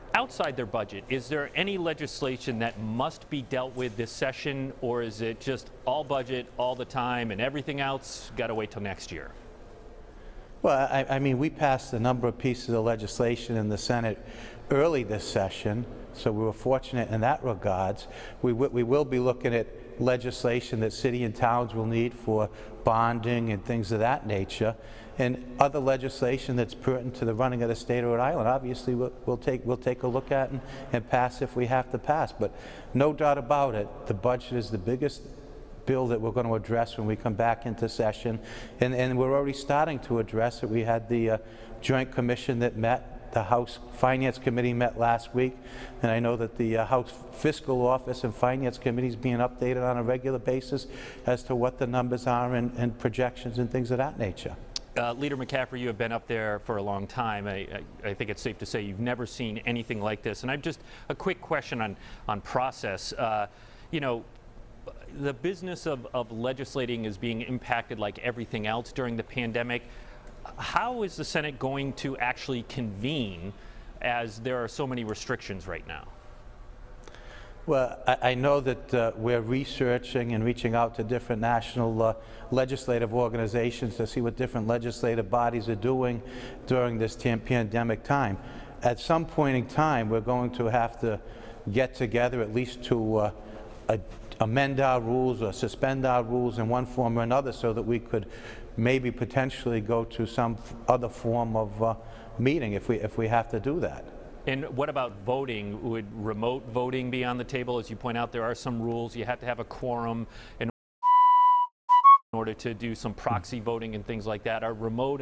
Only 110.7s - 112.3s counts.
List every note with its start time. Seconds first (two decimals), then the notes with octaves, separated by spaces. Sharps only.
111.03 B5
111.89 B5
112.04 C#6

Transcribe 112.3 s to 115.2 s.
order to do some proxy voting and things like that. Are remote